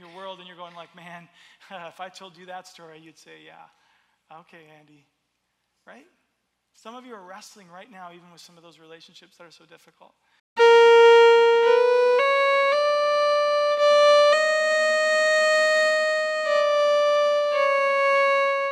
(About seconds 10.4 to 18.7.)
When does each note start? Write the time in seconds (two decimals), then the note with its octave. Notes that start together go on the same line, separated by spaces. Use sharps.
10.58 A#4
11.64 B4
12.19 C#5
12.71 D5
13.79 D5
14.32 D#5
16.47 D5
17.53 C#5